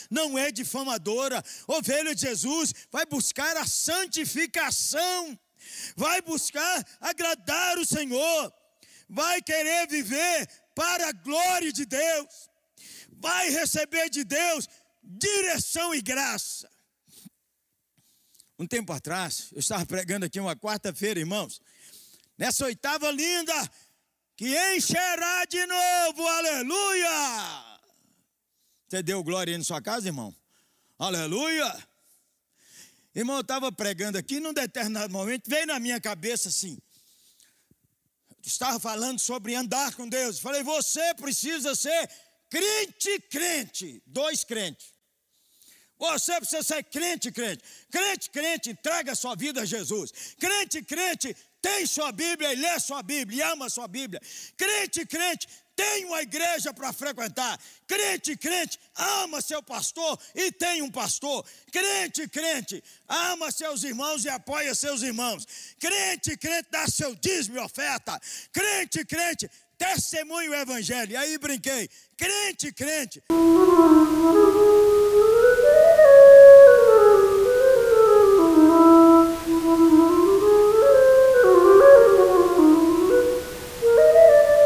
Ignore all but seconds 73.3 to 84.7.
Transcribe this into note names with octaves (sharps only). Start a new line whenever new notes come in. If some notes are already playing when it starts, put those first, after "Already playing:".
Already playing: E4
F#4
F4
E4
D#4
E4
G#4
G4
G#4
G#4
A4
A#4
B4
D5
D#5
E5
D#5
C#5
B4
A#4
A4
G#4
G4
G4
B4
C5
A#4
A4
G#4
G4
E4
D#4
E4
E4
E4
E4
D#4
E4
F4
G4
G#4
A4
C#5
C5
B4
F#4
F4
G4
C#5
A#4
G4
F#4
F#4
F4
F4
D#4
E4
F4
F#4
B4
A#4
D#5
E5
D5
D5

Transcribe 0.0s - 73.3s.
não é difamadora. Ovelha de Jesus vai buscar a santificação, vai buscar agradar o Senhor, vai querer viver para a glória de Deus, vai receber de Deus direção e graça. Um tempo atrás, eu estava pregando aqui uma quarta-feira, irmãos, nessa oitava linda, que encherá de novo, aleluia. Você deu glória aí na sua casa, irmão? Aleluia. Irmão, eu estava pregando aqui, num determinado momento, veio na minha cabeça assim, estava falando sobre andar com Deus. Falei, você precisa ser crente, crente, dois crentes. Você precisa ser crente, crente. Crente, crente, entrega sua vida a Jesus. Crente, crente, tem sua Bíblia e lê sua Bíblia e ama sua Bíblia. Crente, crente, tem uma igreja para frequentar. Crente, crente, ama seu pastor e tem um pastor. Crente, crente, ama seus irmãos e apoia seus irmãos. Crente, crente, dá seu dízimo e oferta. Crente, crente, testemunho o evangelho. E aí brinquei. Crente, crente,